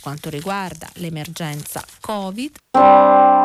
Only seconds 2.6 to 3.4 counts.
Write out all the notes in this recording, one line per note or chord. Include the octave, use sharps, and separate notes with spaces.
G3 C4 D4